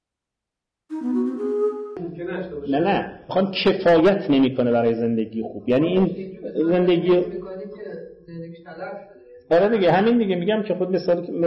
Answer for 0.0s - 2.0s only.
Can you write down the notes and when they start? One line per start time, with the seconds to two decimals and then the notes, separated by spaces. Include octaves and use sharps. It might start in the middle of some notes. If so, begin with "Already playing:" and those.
0.91 D#4
1.02 B3
1.14 F#4
1.26 C4
1.38 G#4